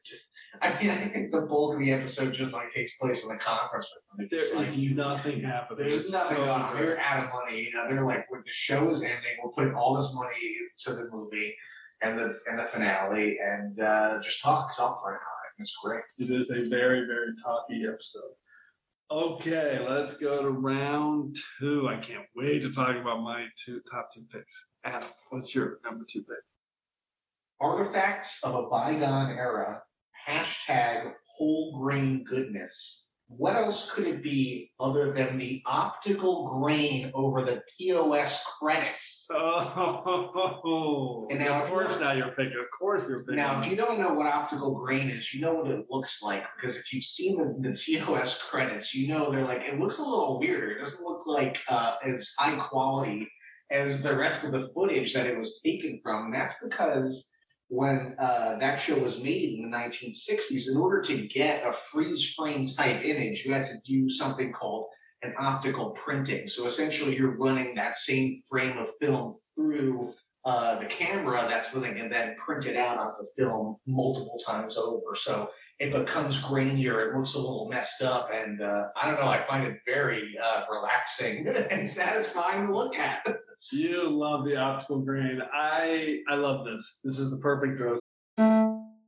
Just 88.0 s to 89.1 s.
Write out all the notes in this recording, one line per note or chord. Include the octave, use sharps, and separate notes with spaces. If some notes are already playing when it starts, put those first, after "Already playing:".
A3